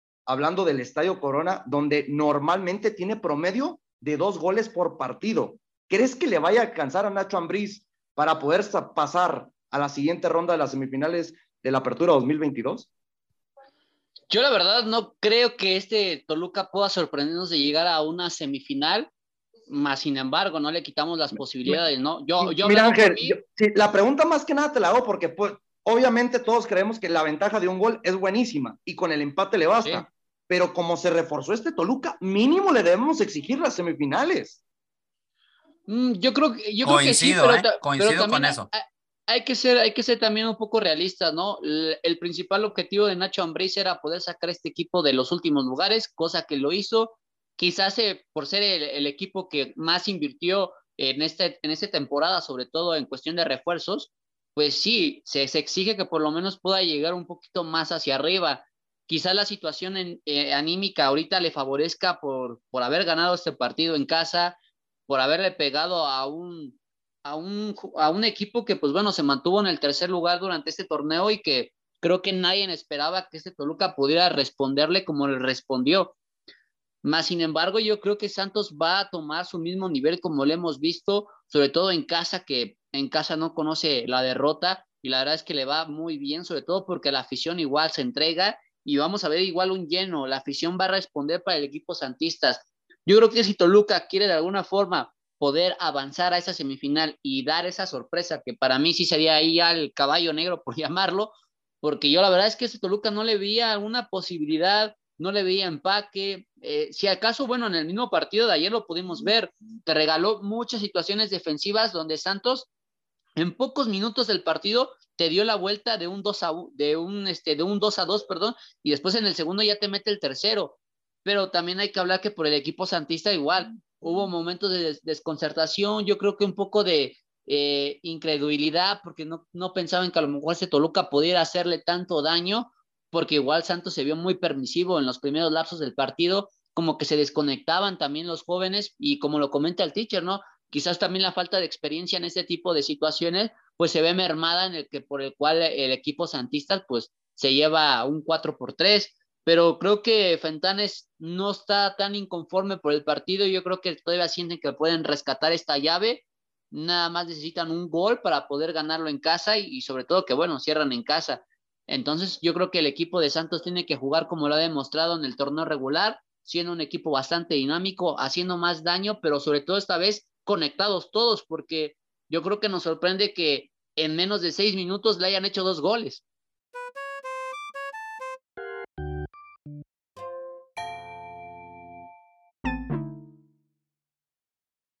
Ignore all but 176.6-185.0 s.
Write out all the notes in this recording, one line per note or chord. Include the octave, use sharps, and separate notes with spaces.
B4
C#5
C5
D6
C#5
A5
C5
G4 A#4 F5 F#5 G#5 C6
D2 D3 F#4 G5
D6
D3
F4 C5
F2 B2 F5 A5 D7
A1 B3 C4 A5 A6 D#7
D3 A3 D#4 E4